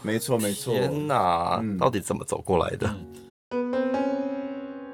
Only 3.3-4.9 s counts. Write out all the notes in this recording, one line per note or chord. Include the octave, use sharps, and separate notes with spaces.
B3
C4
C#4